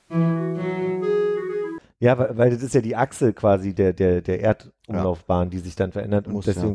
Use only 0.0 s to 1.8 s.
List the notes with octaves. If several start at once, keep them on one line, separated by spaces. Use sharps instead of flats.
E3 E4
F#4
F#3 F#4
G#4
F#4
G#4
E4